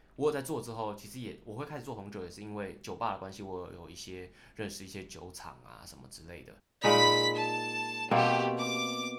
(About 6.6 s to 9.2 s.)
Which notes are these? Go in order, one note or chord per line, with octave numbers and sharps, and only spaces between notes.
A#2 G#3 D#4 B5 B6
A5
B2 A3 A#3 C4 G4
D6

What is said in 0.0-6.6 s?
我有在做之后，其实也我会开始做红酒，也是因为酒吧的关系，我有，有一些认识一些酒厂啊什么之类的。